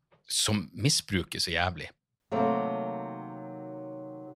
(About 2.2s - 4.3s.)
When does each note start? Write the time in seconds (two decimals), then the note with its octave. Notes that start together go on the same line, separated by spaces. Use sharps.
2.32 C3 D#3 F#3 A3 A#3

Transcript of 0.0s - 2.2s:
som misbrukes så jævlig.